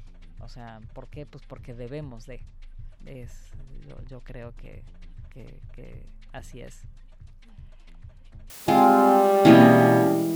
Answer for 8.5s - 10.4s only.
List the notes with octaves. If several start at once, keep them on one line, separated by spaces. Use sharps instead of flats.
G3 G#3 C4 F4 G#5
B2 E3 G#3 A#3 C4 C#4 D#5